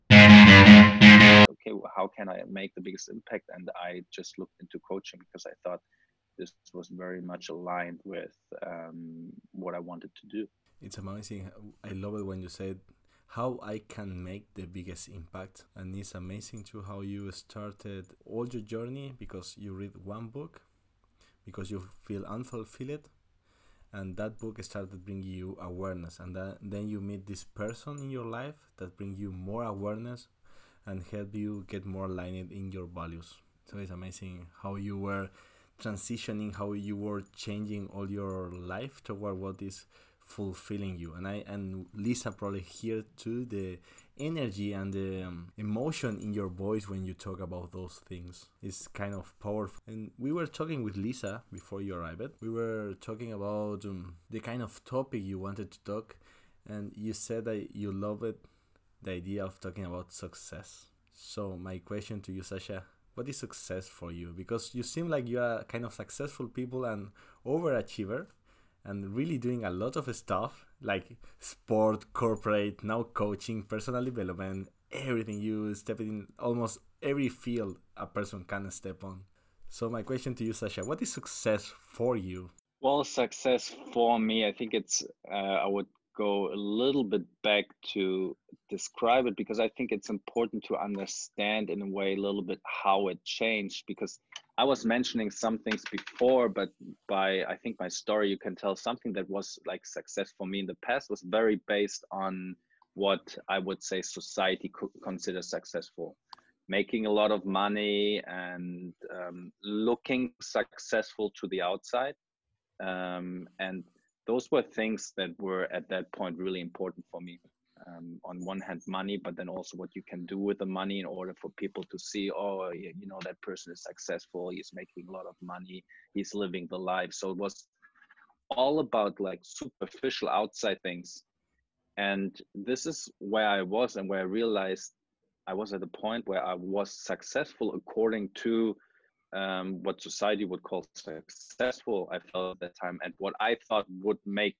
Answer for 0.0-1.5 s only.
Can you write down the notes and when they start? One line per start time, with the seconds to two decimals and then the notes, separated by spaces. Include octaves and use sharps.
0.11 G#2
0.28 G#2
0.47 G2
0.65 G#2
1.01 G#2
1.20 G#2